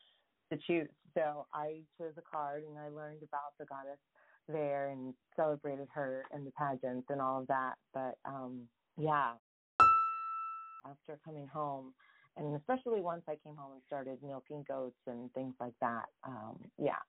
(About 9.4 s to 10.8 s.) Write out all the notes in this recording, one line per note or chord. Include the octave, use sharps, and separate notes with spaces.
E6